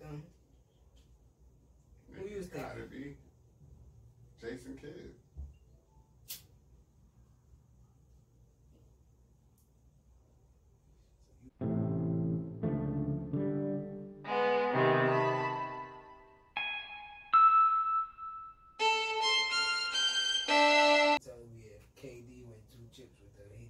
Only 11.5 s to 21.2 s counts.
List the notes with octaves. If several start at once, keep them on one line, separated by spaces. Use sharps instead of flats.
A1 A2 C3
C#2 D3 F3 A3
D3 G3
G#3 B3
C3 D#3 B3 C4
A5 B5
G#5
E6
A4
C6
F6
G6
D4 E5